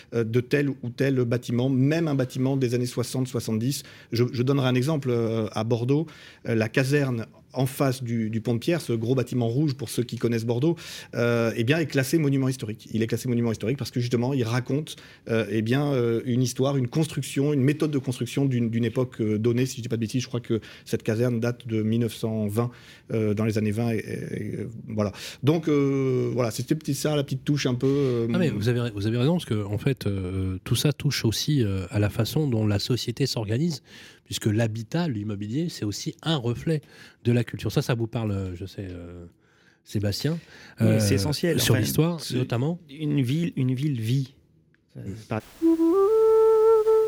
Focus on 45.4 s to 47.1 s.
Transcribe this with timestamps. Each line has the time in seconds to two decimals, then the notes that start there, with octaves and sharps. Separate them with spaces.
45.62 E4
45.78 E4
45.93 G4
46.08 A4
46.85 A4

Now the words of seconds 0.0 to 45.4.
euh, de tel ou tel bâtiment, même un bâtiment des années 60-70. Je, je, donnerai un exemple euh, à Bordeaux, la caserne en face du, pont de Pierre, ce gros bâtiment rouge pour ceux qui connaissent Bordeaux, euh, eh bien est classé monument historique. Il est classé monument historique parce que justement il raconte euh, eh bien euh, une histoire, une construction, une méthode de construction d'une époque donnée. Si je dis pas de bêtises, je crois que cette caserne date de 1920, dans les années 20. Et, voilà. Donc voilà, c'était ça la petite touche un peu. Ah mais vous avez vous avez raison parce que en fait tout ça touche aussi à la façon dont la société s'organise puisque l'habitat, l'immobilier, c'est aussi un reflet de la culture. Ça, ça vous parle, je sais. Euh, Sébastien, c'est euh, essentiel sur l'histoire notamment. Une ville, une ville vit par